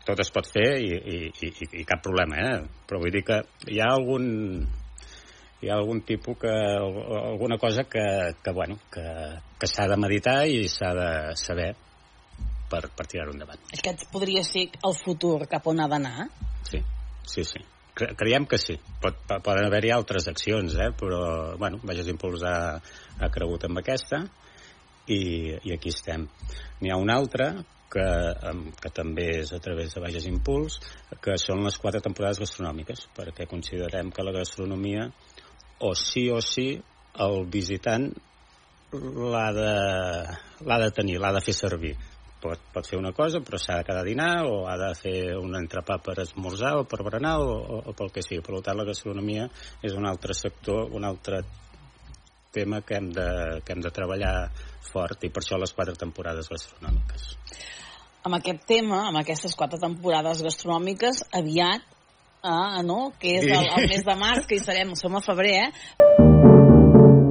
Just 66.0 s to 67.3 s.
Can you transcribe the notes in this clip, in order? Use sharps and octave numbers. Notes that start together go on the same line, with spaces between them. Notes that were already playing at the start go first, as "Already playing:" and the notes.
Already playing: D5
D#2
C#3 F#3 A3
D#2
C#3 F#3 A3